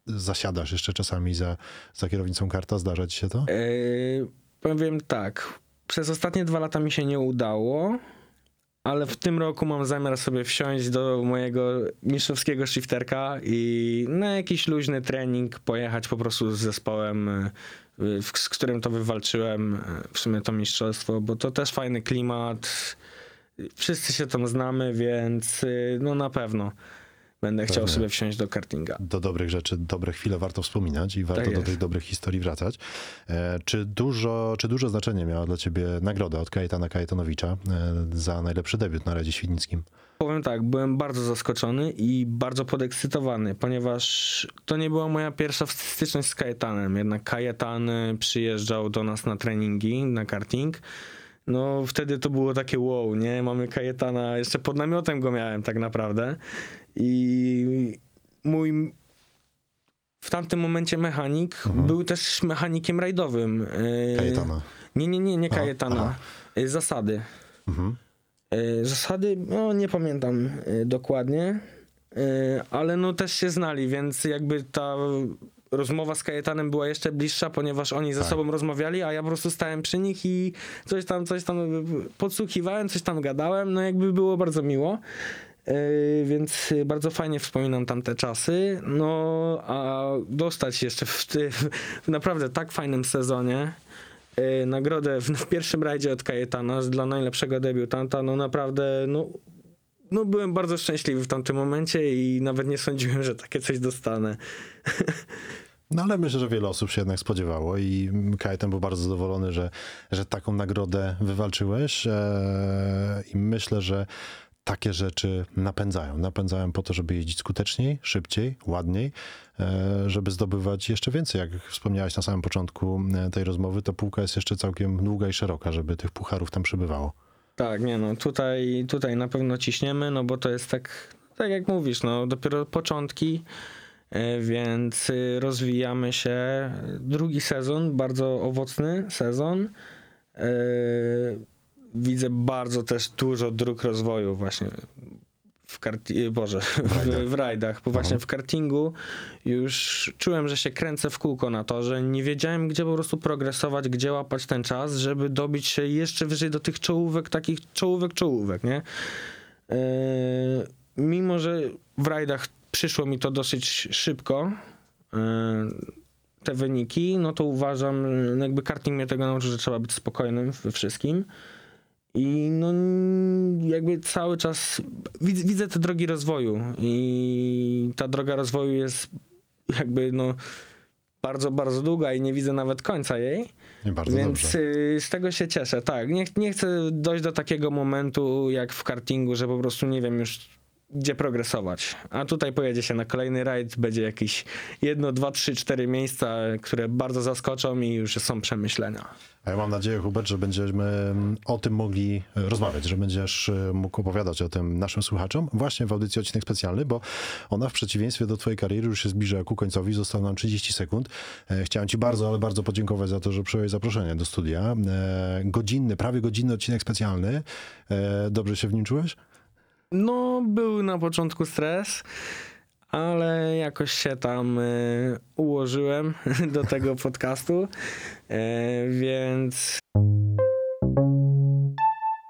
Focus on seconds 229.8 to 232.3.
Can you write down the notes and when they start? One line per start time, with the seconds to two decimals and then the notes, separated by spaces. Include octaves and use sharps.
229.95 G#2
230.39 C5
230.82 C2
230.97 C#3
231.78 A5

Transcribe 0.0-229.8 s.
zasiadasz jeszcze czasami za, za kierownicą karta? Zdarza ci się to? E, powiem tak. Przez ostatnie dwa lata mi się nie udało, ale w tym roku mam zamiar sobie wsiąść do mojego mistrzowskiego shifterka i na jakiś luźny trening pojechać po prostu z zespołem, e, z którym to wywalczyłem e, w sumie to mistrzostwo, bo to też fajny klimat. Wszyscy się tam znamy, więc e, no na pewno będę chciał Pewnie. sobie wsiąść do kartinga. Do dobrych rzeczy, dobre chwile warto wspominać i warto Tak do tych dobrych historii wracać. E, czy, dużo, czy duże znaczenie miała dla ciebie nagroda od Kajetana Kajetanowicza e, za najlepszy debiut na Radzie Świdnickim? Powiem tak, byłem bardzo zaskoczony i bardzo podekscytowany, ponieważ to nie była moja pierwsza styczność z Kajetanem. Jednak Kajetan y, przyjeżdżał do nas na treningi, na karting. No wtedy to było takie wow, nie? Mamy Kajetana, jeszcze pod namiotem go miałem tak naprawdę. I mój w tamtym momencie mechanik był też mechanikiem rajdowym. Y, Kajetana. Nie, nie, nie, nie Aha, Kajetana. aha. Y, Zasady. Mhm. E, Zasady, no nie pamiętam e, dokładnie, e, ale no też się znali, więc jakby ta rozmowa z Kajetanem była jeszcze bliższa, ponieważ oni ze Tak. sobą rozmawiali, a ja po prostu stałem przy nich i coś tam, coś tam podsłuchiwałem, coś tam gadałem, no jakby było bardzo miło. E, Więc bardzo fajnie wspominam tamte czasy. No, a dostać jeszcze w, ty, w naprawdę tak fajnym sezonie e, nagrodę w, w pierwszym rajdzie od Kajetana dla najlepszego debiutanta, no naprawdę, no, no byłem bardzo szczęśliwy w tamtym momencie i nawet nie sądziłem, że takie coś dostanę. No ale myślę, że wiele osób się jednak spodziewało i Kajetan był bardzo zadowolony, że, że taką nagrodę wywalczyłeś e, i myślę, że takie rzeczy napędzają. Napędzają po to, żeby jeździć skuteczniej, szybciej, ładniej, e, żeby zdobywać jeszcze więcej. Jak wspomniałeś na samym początku e, tej rozmowy, ta półka jest jeszcze całkiem długa i szeroka, żeby tych pucharów tam przybywało. Tak, nie no, tutaj, tutaj na pewno ciśniemy, no bo to jest tak, tak jak mówisz, no dopiero początki, e, więc y, rozwijamy się. Drugi sezon, bardzo owocny sezon. E, Widzę bardzo też dużo dróg rozwoju właśnie w karti- Boże, w, w rajdach, bo właśnie w kartingu już czułem, że się kręcę w kółko na to, że nie wiedziałem, gdzie po prostu progresować, gdzie łapać ten czas, żeby dobić się jeszcze wyżej do tych czołówek, takich czołówek, czołówek, nie? Eee, mimo, że w rajdach przyszło mi to dosyć szybko, eee, te wyniki, no to uważam, jakby karting mnie tego nauczył, że trzeba być spokojnym we wszystkim. I no jakby cały czas widzę, widzę te drogi rozwoju i ta droga rozwoju jest jakby no bardzo, bardzo długa i nie widzę nawet końca jej. Nie bardzo Więc dobrze. y, z tego się cieszę, tak. Nie, nie chcę dojść do takiego momentu jak w kartingu, że po prostu nie wiem już gdzie progresować. A tutaj pojedzie się na kolejny rajd, będzie jakieś jedno, dwa, trzy, cztery miejsca, które bardzo zaskoczą i już są przemyślenia. A ja mam nadzieję, Hubert, że będziemy mm, o tym mogli rozmawiać, że będziesz e, mógł opowiadać o tym naszym słuchaczom właśnie w audycji odcinek specjalny, bo ona w przeciwieństwie do twojej kariery już się zbliża ku końcowi, zostało nam 30 sekund. E, Chciałem ci bardzo, ale bardzo podziękować za to, że przyjąłeś zaproszenie do studia. E, Godzinny, prawie godzinny odcinek specjalny. E, Dobrze się w nim czułeś? No, był na początku stres, ale jakoś się tam e, ułożyłem do tego podcastu, e, więc